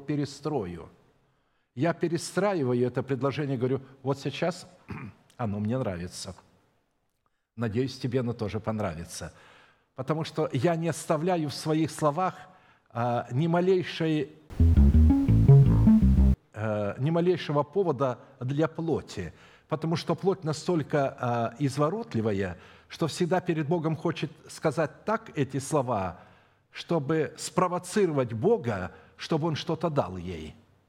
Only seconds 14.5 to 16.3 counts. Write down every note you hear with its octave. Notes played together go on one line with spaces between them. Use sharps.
E2
C#2
D#2
C#4
A1
C#3
A1
A3
C2
C2